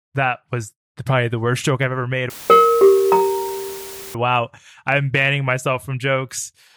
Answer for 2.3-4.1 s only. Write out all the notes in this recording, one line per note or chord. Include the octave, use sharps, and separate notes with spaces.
A#4
G4
A#5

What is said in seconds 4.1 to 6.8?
Wow, I'm banning myself from jokes.